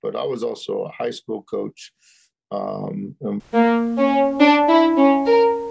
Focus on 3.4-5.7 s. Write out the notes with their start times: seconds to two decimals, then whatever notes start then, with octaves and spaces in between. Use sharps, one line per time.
3.54 A#3
3.97 C#4
4.40 D4
4.68 E4
4.97 C#4
5.25 A#4